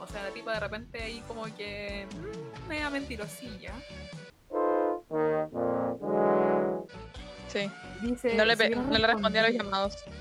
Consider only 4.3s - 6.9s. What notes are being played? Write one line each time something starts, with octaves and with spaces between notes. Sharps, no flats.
D#4 F4 A4 B4 C5
D#2 D#3
F2 A#2
D3 E3 F#3 G#3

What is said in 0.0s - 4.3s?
o sea, la tipa de repente ahí como que mm, media mentirosilla,